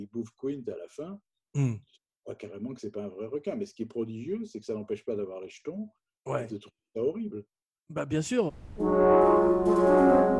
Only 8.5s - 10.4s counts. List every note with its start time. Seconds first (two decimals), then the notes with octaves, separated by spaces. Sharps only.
8.79 F#3 G#3 D#4
8.90 D4
9.01 D#4
9.12 E4
9.22 F4
9.65 F#3 G#3 F4
9.77 F4
9.88 D4
9.98 C#4
10.10 C4